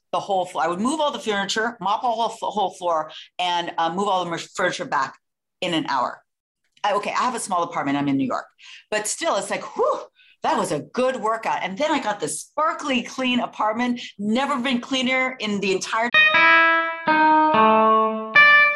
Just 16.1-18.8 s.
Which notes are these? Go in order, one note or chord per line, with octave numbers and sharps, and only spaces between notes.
D#5
E4
D#4
A3
D5